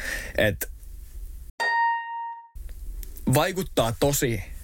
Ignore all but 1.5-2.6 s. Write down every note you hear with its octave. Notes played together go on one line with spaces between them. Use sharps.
A#5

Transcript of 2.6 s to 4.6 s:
vaikuttaa tosi,